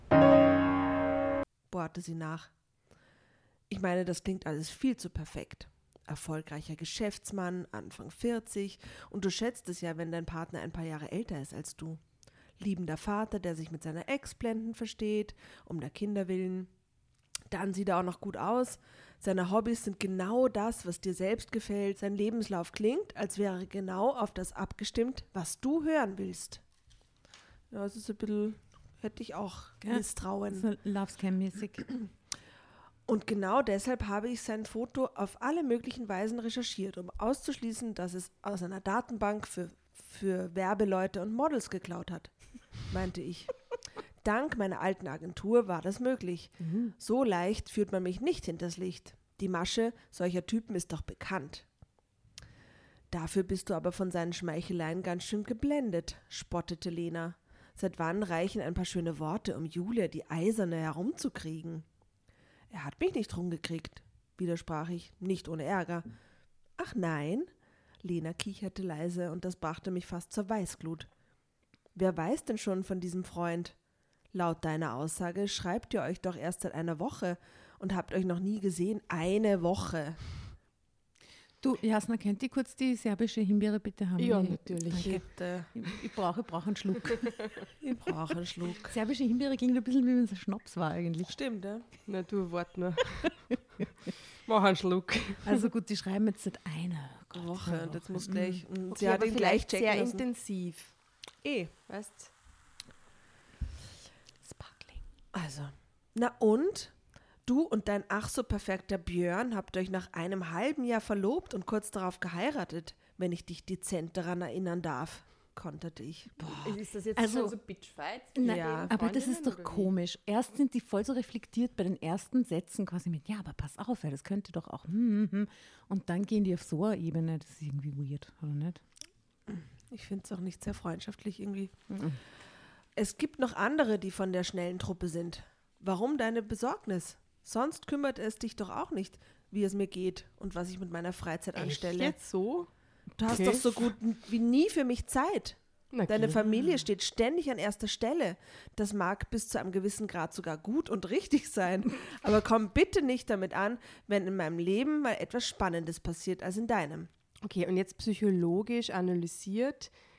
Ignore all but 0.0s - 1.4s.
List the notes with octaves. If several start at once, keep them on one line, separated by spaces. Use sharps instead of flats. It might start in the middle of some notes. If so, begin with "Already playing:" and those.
F#2 D#3 D#5
C#5
D#5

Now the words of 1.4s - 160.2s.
bohrte sie nach. Ich meine, das klingt alles viel zu perfekt. Erfolgreicher Geschäftsmann, Anfang 40, und du schätzt es ja, wenn dein Partner ein paar Jahre älter ist als du. Liebender Vater, der sich mit seiner Ex blenden versteht, um der Kinder willen. Dann sieht er auch noch gut aus. Seine Hobbys sind genau das, was dir selbst gefällt. Sein Lebenslauf klingt, als wäre er genau auf das abgestimmt, was du hören willst. Ja, es ist ein bisschen, hätte ich auch Ja, Misstrauen. So Love Scam-mäßig. Und genau deshalb habe ich sein Foto auf alle möglichen Weisen recherchiert, um auszuschließen, dass es aus einer Datenbank für, für Werbeleute und Models geklaut hat, meinte ich. Dank meiner alten Agentur war das möglich. So leicht führt man mich nicht hinters Licht. Die Masche solcher Typen ist doch bekannt. Dafür bist du aber von seinen Schmeicheleien ganz schön geblendet, spottete Lena. Seit wann reichen ein paar schöne Worte, um Julia die Eiserne herumzukriegen? Er hat mich nicht rumgekriegt, widersprach ich, nicht ohne Ärger. Ach nein? Lena kicherte leise und das brachte mich fast zur Weißglut. Wer weiß denn schon von diesem Freund? Laut deiner Aussage schreibt ihr euch doch erst seit einer Woche und habt euch noch nie gesehen. Eine Woche. Du, Jasna, könnt ihr kurz die serbische Himbeere bitte haben? Ja, Ich- natürlich. Danke. Bitte. Ich, ich brauche ich brauche einen Schluck. Ich brauche einen Schluck. Serbische Himbeere klingt ein bisschen wie wenn es ein Schnaps war eigentlich. Stimmt, ja? Na, du, wart nur. Mach einen Schluck. Also gut, die schreiben jetzt seit einer Gott, Woche. einer Und jetzt Woche. muss gleich. und. Okay, sie hat aber ihn gleich vielleicht checken sehr lassen. intensiv. Eh. Weißt Sparkling. Also, na und? Du und dein ach so perfekter Björn habt euch nach einem halben Jahr verlobt und kurz darauf geheiratet, wenn ich dich dezent daran erinnern darf, konterte ich. Ist das jetzt Also- schon so Bitchfight? Nein, Ja. aber das ist doch komisch. Erst sind die voll so reflektiert bei den ersten Sätzen quasi mit, ja, aber pass auf, ja, das könnte doch auch, hm, hm, hm. und dann gehen die auf so eine Ebene, das ist irgendwie weird, oder nicht? Ich finde es auch nicht sehr freundschaftlich irgendwie. Es gibt noch andere, die von der schnellen Truppe sind. Warum deine Besorgnis? Sonst kümmert es dich doch auch nicht, wie es mir geht und was ich mit meiner Freizeit anstelle. Jetzt so? Du hast Okay. doch so gut wie nie für mich Zeit. Na Deine. Familie steht ständig an erster Stelle. Das mag bis zu einem gewissen Grad sogar gut und richtig sein. Aber komm bitte nicht damit an, wenn in meinem Leben mal etwas Spannendes passiert als in deinem. Okay, und jetzt psychologisch analysiert,